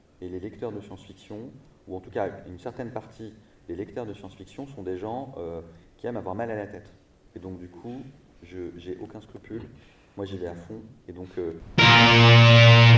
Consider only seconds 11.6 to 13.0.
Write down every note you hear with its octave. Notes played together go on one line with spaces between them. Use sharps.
A#2 A#4